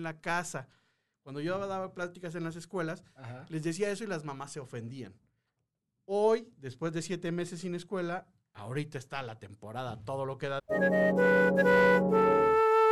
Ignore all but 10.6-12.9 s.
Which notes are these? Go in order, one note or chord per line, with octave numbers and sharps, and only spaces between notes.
D#2 C#3 F#3 C#4 D#5
C#5
D#5
B4
C#5
B4
A4